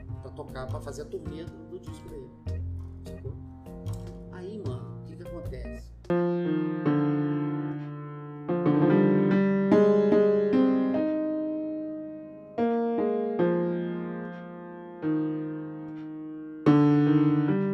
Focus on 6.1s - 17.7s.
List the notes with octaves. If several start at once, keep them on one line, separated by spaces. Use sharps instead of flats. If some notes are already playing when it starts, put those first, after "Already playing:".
Already playing: F3
D#3
D3
F3
D3
D#3
F3
G3
G3
G#3
G#3
C4
D#4
A#3
G#3
F3
D#3
D3
D#3
G3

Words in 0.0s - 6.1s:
pra tocar, pra fazer a turnê do, do disco dele. Sacou? Aí, mano, o que que acontece?